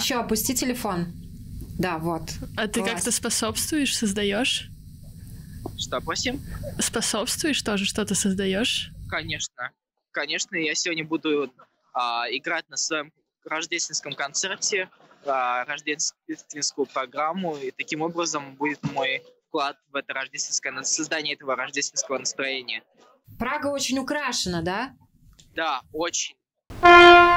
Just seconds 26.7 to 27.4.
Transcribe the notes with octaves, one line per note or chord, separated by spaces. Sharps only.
F4